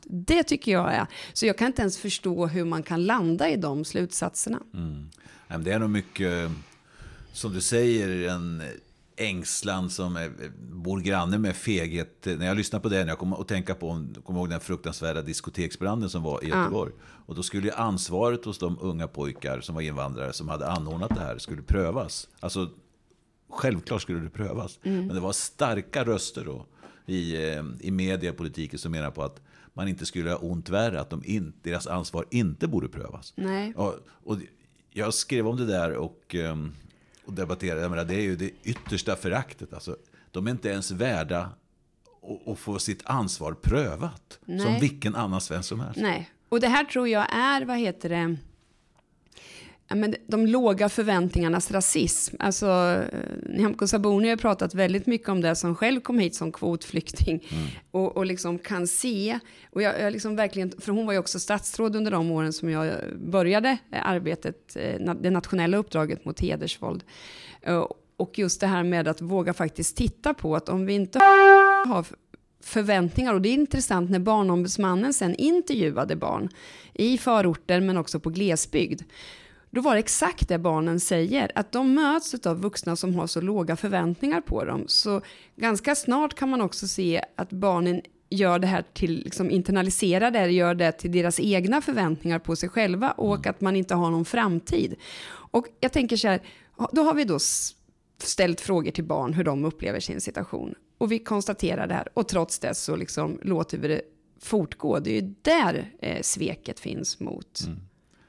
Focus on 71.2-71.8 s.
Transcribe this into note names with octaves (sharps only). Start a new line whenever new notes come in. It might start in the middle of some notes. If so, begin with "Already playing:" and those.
Already playing: G4